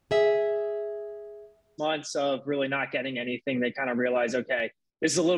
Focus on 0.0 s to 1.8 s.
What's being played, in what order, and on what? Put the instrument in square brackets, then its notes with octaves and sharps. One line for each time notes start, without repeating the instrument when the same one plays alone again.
[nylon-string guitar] G#4 E5